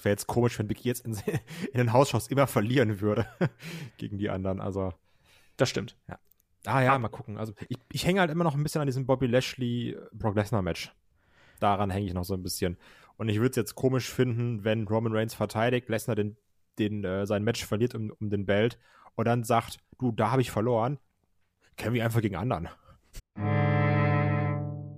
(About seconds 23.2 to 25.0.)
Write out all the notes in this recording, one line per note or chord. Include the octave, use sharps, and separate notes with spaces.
G#2 D3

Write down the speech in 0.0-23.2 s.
Wäre jetzt komisch, wenn Big E jetzt in, in den Hausshows immer verlieren würde gegen die anderen. Also, Das stimmt. ah ja, mal gucken. Also ich, ich hänge halt immer noch ein bisschen an diesem Bobby Lashley Brock Lesnar Match. Daran hänge ich noch so ein bisschen. Und ich würde es jetzt komisch finden, wenn Roman Reigns verteidigt, Lesnar den, den äh, sein Match verliert um, um den Belt und dann sagt, du, da habe ich verloren. Kennen wir einfach gegen anderen.